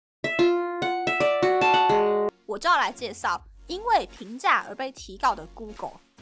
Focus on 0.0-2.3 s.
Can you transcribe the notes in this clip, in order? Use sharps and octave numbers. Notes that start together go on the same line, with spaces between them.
E5
F4
F#5
E5
D5
F#4
A5
F#5
G#3